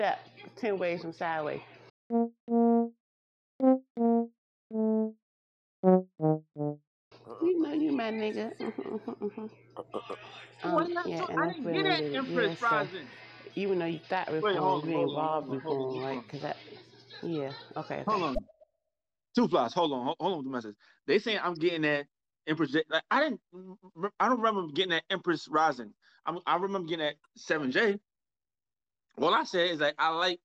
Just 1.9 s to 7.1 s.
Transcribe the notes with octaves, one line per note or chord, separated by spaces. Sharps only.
A#3
A#3
C4
A#3
A3
F#3
D#3
D3